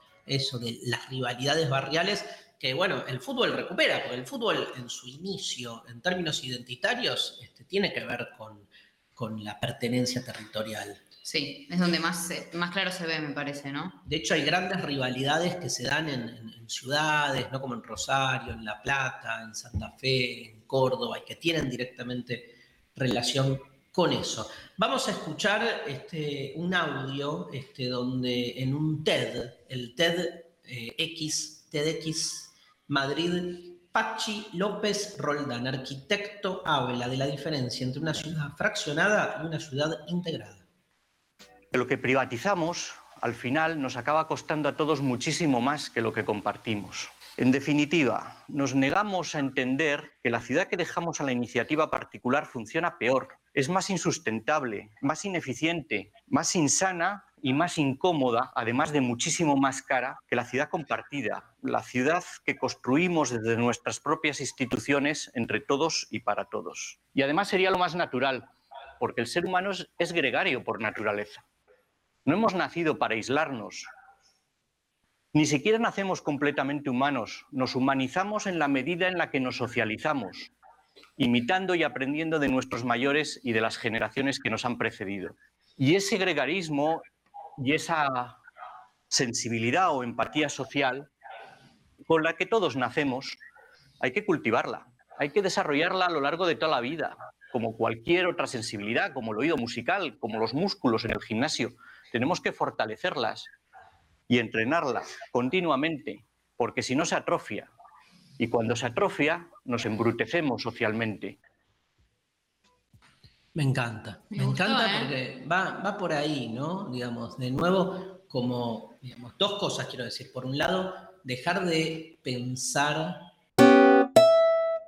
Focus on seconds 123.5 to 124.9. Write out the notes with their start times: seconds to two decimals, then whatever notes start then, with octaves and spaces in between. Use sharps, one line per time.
123.58 B3 C#4 G4
124.16 E5